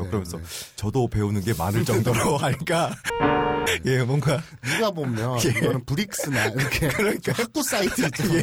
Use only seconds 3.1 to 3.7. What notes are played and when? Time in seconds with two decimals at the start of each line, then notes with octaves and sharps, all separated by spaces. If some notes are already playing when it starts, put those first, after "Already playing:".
Already playing: A#4
3.20 E1 D2 D3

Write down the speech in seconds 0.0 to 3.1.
네, 그러면서 네. 저도 배우는 게 많을 정도로 하니까